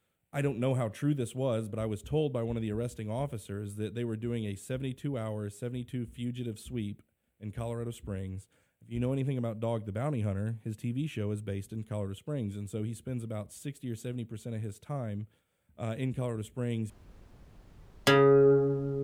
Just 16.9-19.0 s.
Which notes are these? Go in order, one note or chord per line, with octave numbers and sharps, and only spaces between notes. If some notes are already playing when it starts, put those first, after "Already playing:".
C#3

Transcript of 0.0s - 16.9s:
I don't know how true this was, but I was told by one of the arresting officers that they were doing a 72 hour, 72 fugitive sweep in Colorado Springs. If you know anything about Dog the Bounty Hunter, his TV show is based in Colorado Springs. And so he spends about 60 or 70% of his time uh, in Colorado Springs.